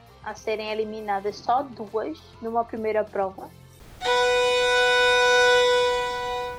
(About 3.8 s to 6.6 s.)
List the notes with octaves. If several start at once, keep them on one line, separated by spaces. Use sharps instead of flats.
B4 F#5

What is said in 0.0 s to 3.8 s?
a serem eliminadas, só duas numa primeira prova.